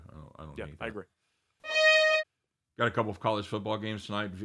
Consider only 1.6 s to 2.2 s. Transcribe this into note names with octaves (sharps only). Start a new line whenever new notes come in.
D#5